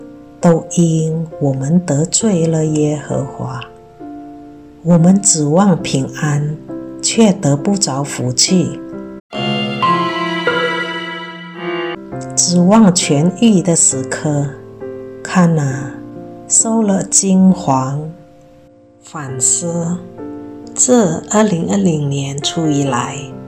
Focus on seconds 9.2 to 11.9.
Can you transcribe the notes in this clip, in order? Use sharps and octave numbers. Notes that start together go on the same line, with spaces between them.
C#2 B2 F5
F3 E4 B5 C6
B4 F6
E3 F3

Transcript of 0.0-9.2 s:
都因我们得罪了耶和华。我们指望平安，却得不着福气；